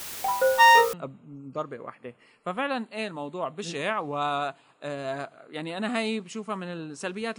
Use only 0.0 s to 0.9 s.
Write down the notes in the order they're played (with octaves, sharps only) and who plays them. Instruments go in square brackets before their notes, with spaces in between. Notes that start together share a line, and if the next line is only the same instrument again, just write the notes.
[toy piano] G5 B5
C5
[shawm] A#5 [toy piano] D6
[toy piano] A4 A#4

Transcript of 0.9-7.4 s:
ضربة واحدة. ففعلا إيه الموضوع بشع و آه، يعني أنا هي بشوفها من السلبيات.